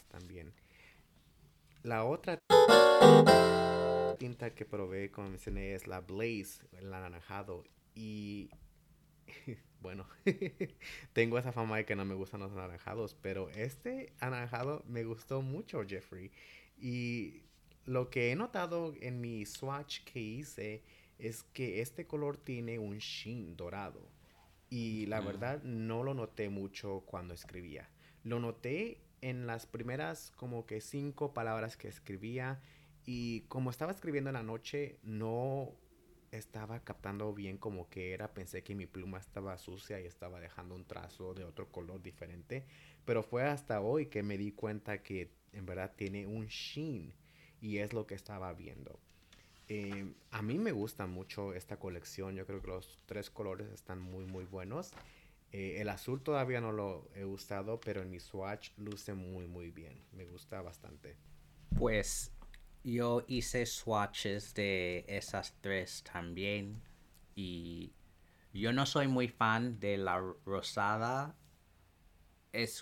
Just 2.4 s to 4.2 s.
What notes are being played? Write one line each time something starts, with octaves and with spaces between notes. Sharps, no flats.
G#4 A4 B4
A#3 D4 F4 F#4 C#5 D5
D#3 G#3 B3 F#4 G4
F2 C3 E4 C5 G5